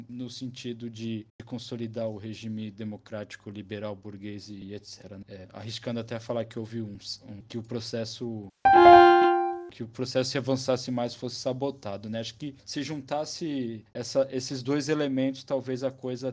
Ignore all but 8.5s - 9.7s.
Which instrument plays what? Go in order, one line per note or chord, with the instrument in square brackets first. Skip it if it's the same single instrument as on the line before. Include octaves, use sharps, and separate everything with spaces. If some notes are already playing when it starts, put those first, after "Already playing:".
[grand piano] G5
[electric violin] F4 [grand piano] G#5
[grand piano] F5
G5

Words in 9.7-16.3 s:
que o processo se avançasse mais fosse sabotado, né? Acho que se juntasse essa, esses dois elementos, talvez a coisa